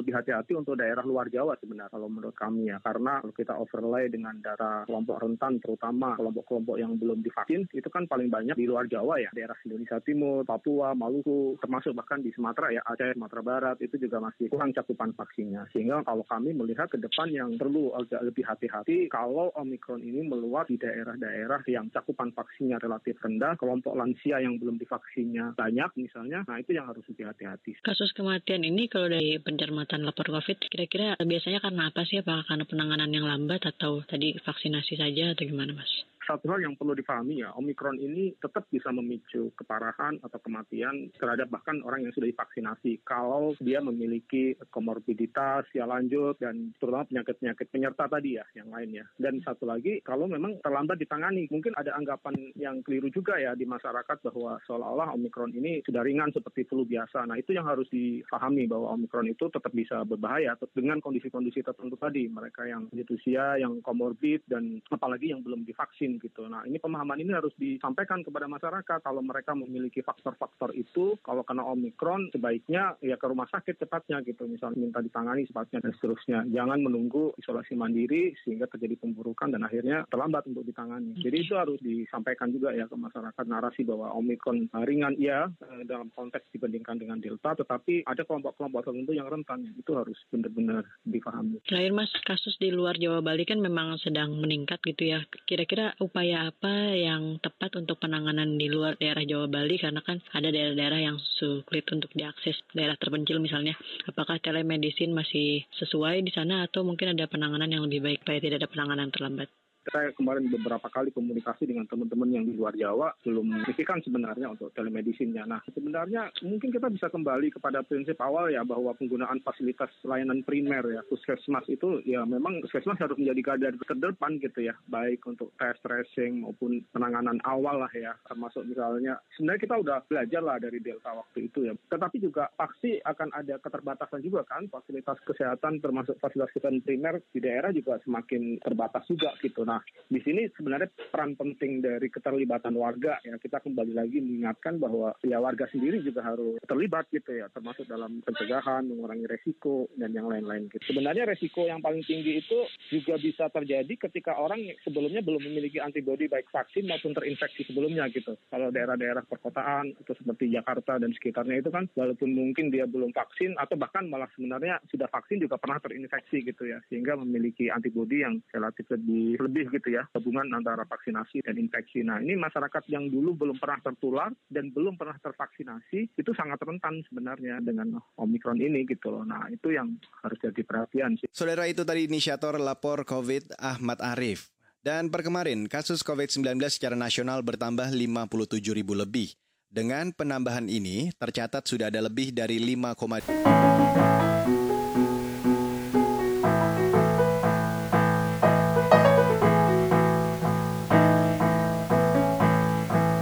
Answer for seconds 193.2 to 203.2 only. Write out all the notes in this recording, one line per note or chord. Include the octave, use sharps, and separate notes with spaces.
D#4
A2 E3 C#4
C#4
C#4
A2 E3 C#4
E4
B2 F#4
G#4
B2
B2
B2 G#4
F#4
A2 E3 E4
E4
F#4
A2 E3 A4
B4
A2 E3
A2 E3
A2 E3 D#5
B4
A2 E3 D#5
C#5
B4
A4
A2 E3 G#4
F#4
A2 E3
A2 E3
A2 E3 D#4
A2 E3
A2 E3 B3
C#4
A2 E3
A2 E3